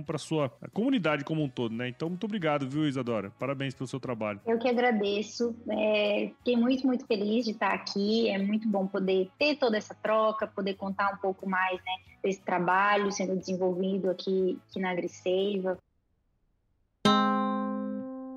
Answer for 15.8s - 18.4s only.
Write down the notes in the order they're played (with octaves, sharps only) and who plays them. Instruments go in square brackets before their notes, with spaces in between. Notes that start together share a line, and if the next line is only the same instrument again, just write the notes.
[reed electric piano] G#3 [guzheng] C4